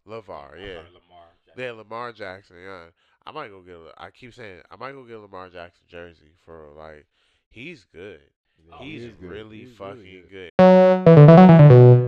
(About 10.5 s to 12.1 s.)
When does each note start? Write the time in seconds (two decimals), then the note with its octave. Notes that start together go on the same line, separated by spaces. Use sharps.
10.59 F#3
11.06 E3
11.17 D3
11.28 E3
11.37 F#3
11.49 E3
11.59 D3
11.70 B2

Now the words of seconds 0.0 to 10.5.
uh, Lavar? I'm Yeah, sorry, Lamar. Jackson. yeah, Lamar Jackson. Yeah, I might go get. A, I keep saying I might go get a Lamar Jackson jersey for like he's good. Oh, he's he good. really He's fucking really good.